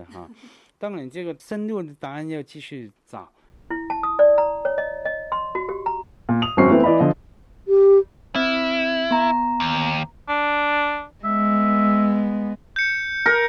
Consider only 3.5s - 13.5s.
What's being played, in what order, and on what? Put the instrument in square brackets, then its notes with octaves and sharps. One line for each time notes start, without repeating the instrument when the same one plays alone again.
[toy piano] E4
A5
D#6
D5
A#5
C#5
D#5
D#5
C6
F#4
G4
A#5
[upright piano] A#2
D#6 F7
G#1 F#2 C4 C#4 F#4 C7
E3 A3 B3 C4
E3 D5 D#5 B5
D3 F3 D#5
[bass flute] G4
[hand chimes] C4 [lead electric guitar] E4
[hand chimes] B3 A#5
[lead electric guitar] D#2
[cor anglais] D4
[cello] G#3 B3 [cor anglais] E5
[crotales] G6 C#7
[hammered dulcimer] A#4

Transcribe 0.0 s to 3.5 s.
哈，当然这个深入的答案要继续找。